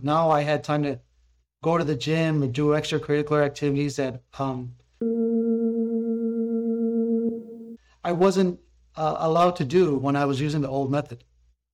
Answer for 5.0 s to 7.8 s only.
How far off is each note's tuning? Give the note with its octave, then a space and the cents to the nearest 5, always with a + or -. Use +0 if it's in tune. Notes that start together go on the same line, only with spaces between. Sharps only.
A#3 -30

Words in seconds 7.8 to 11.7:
I wasn't uh, allowed to do when I was using the old method.